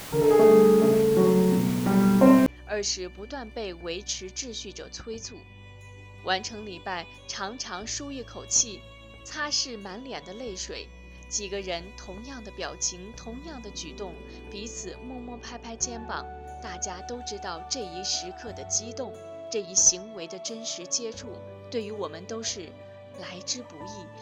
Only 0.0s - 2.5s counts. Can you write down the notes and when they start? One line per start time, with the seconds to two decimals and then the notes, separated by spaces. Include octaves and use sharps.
0.12 D3 A#4
0.21 A4
0.31 G#4
0.39 A3 A4
0.47 G3
0.81 C#3 A3 A4
1.17 F#3
1.52 B2
1.86 G3
2.21 C3 C4 C5